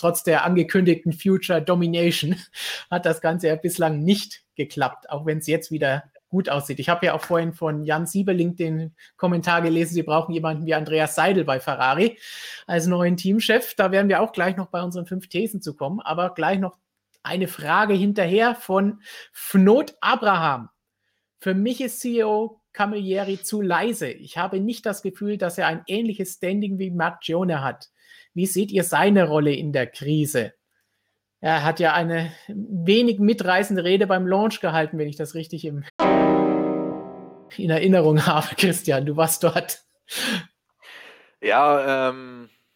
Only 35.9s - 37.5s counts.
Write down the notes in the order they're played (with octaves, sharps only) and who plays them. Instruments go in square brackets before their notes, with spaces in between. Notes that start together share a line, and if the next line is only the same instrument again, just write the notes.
[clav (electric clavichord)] D#3 F#3 G3 C4 D#4 E4